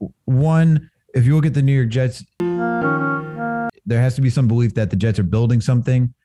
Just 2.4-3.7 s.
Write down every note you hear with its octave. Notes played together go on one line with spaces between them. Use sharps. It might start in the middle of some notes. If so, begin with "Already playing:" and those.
Already playing: F3
A#3
D#3 C#4
C#4
A#3